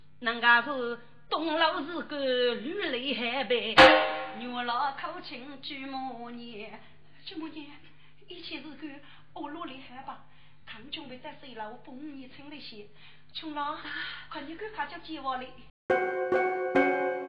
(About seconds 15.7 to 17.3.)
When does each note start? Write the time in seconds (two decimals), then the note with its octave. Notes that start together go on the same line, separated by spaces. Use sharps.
15.90 F#4 C5 F#5
16.32 F#4 C5 F#5
16.75 C#4 F#4 C5 F#5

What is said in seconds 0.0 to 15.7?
人家是东老是个绿泪海白，牛老口亲举母年，举母年，一切是个我落厉害吧？看准备在水楼帮你称那些。穷郎，看你给他叫计划哩，